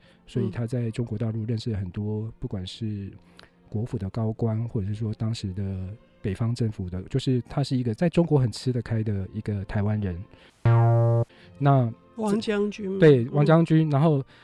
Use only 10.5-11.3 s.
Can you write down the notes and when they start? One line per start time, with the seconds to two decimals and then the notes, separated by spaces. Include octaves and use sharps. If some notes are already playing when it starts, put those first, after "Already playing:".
10.65 A#2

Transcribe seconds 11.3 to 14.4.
那王将军对王将军，然后